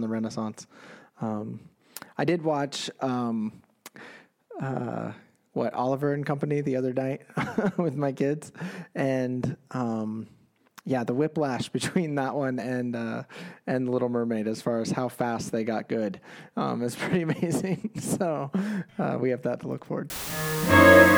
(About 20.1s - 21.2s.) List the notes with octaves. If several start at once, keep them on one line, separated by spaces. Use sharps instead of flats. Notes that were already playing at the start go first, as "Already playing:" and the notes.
D#3
F#2 A#3 D#4 E4 C5 C#5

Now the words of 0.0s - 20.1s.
the Renaissance. Um, I did watch, um, uh, what Oliver and Company the other night with my kids, and um, yeah, the whiplash between that one and uh, and Little Mermaid as far as how fast they got good um, is pretty amazing. so uh, we have that to look forward